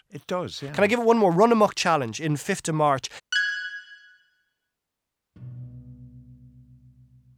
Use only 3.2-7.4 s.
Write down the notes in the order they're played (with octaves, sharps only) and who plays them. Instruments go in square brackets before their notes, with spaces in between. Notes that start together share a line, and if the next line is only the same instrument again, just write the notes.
[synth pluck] F#6 G#6
[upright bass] C2 B2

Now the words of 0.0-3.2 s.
It does, yeah. Can I give it one more? Run Amok Challenge in 5th of March.